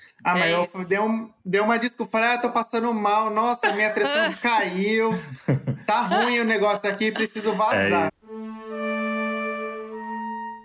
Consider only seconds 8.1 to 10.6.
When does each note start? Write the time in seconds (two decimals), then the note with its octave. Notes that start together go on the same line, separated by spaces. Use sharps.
8.26 A3
8.72 D5
9.94 A#5